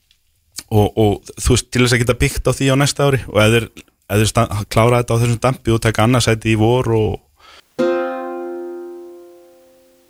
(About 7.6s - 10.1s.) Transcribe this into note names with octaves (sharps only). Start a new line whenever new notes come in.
C4 D#4 F4 C5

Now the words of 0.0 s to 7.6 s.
og, og þú veist, til þess að geta byggt á því á næsta ári og eða sta- klára þetta á þessum dampi og taka annarsæti í vor og